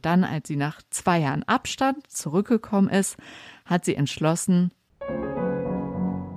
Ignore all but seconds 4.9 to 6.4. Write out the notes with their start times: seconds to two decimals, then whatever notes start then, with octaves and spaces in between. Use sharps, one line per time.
5.01 C#5
5.08 D2 C#3 F3 C5
5.23 G#4
5.37 F#1 F#2 C#3 F#3 B4
5.65 F#1 F#2 C#3 F#3
5.93 F#1 F#2 C#3 F#3